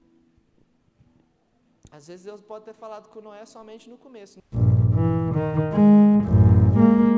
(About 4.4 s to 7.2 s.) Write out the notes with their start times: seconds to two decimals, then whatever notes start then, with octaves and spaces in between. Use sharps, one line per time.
4.53 A#1 G2
4.93 E3
5.34 D#3
5.73 G#3
6.24 A1 F#2
6.75 G#3 A#3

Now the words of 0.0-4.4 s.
Às vezes Deus pode ter falado com Noé somente no começo.